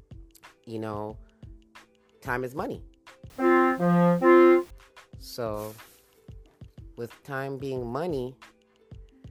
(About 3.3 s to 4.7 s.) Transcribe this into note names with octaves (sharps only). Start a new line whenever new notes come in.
C4 F4
F3
C4 F4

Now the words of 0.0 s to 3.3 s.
you know, time is money.